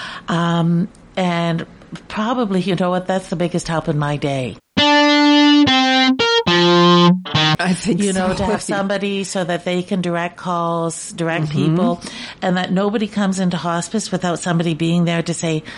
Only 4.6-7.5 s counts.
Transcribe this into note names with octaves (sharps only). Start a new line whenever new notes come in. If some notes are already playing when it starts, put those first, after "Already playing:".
D4
C4
A#4
F3
D#3